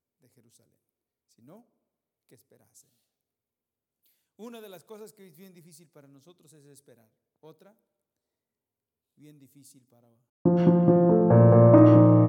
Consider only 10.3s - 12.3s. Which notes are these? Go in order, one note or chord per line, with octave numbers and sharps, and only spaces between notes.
F3
F3
F3
A3
A#2
A#2
D#4
F3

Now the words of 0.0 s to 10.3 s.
de Jerusalén, sino que esperasen. Una de las cosas que es bien difícil para nosotros es esperar. Otra, bien difícil para